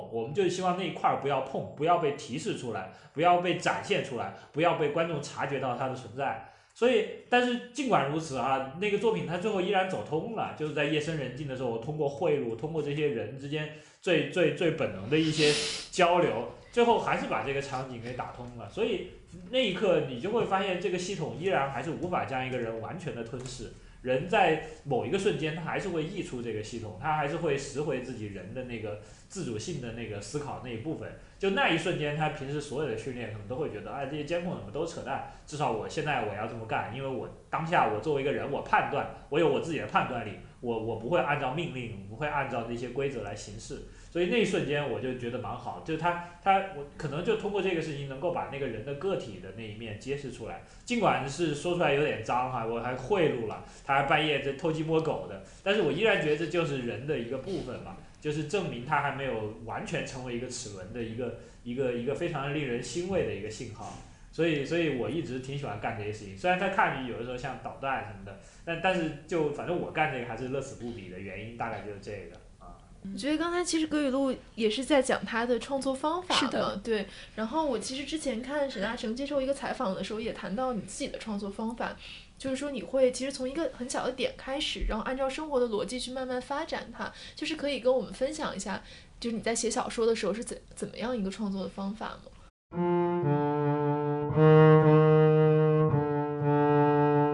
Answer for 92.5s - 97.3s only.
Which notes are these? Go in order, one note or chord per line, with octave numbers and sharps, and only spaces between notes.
F3
D3
D#3
D#3
D3
D3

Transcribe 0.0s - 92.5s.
我们就希望那一块儿不要碰，不要被提示出来，不要被展现出来，不要被观众察觉到它的存在。所以，但是尽管如此啊，那个作品它最后依然走通了，就是在夜深人静的时候，我通过贿赂，通过这些人之间。最最最本能的一些交流，最后还是把这个场景给打通了。所以那一刻，你就会发现这个系统依然还是无法将一个人完全的吞噬。人在某一个瞬间，他还是会溢出这个系统，他还是会拾回自己人的那个自主性的那个思考那一部分。就那一瞬间，他平时所有的训练可能都会觉得，哎，这些监控什么都扯淡。至少我现在我要这么干，因为我当下我作为一个人，我判断，我有我自己的判断力，我我不会按照命令，不会按照那些规则来行事。所以那一瞬间我就觉得蛮好，就是他他我可能就通过这个事情能够把那个人的个体的那一面揭示出来，尽管是说出来有点脏哈，我还贿赂了，他还半夜在偷鸡摸狗的，但是我依然觉得这就是人的一个部分嘛，就是证明他还没有完全成为一个齿轮的一个一个一个非常令人欣慰的一个信号，所以所以我一直挺喜欢干这些事情，虽然在看你有的时候像捣蛋什么的，但但是就反正我干这个还是乐此不疲的原因大概就是这个。我觉得刚才其实葛雨露也是在讲他的创作方法是的，对。然后我其实之前看沈大成接受一个采访的时候，也谈到你自己的创作方法，就是说你会其实从一个很小的点开始，然后按照生活的逻辑去慢慢发展它。就是可以跟我们分享一下，就是你在写小说的时候是怎怎么样一个创作的方法吗？